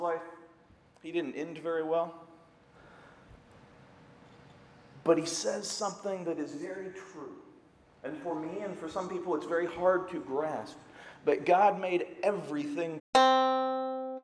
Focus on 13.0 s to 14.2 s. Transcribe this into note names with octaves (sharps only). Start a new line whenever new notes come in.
C4